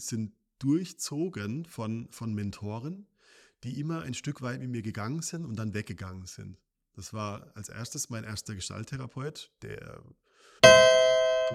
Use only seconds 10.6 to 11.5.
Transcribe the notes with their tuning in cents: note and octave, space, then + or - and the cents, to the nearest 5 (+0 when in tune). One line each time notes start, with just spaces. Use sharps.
C5 -25 E5 -40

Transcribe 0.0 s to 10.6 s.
sind durchzogen von, von Mentoren, die immer ein Stück weit mit mir gegangen sind und dann weggegangen sind. Das war als erstes mein erster Gestalttherapeut, der,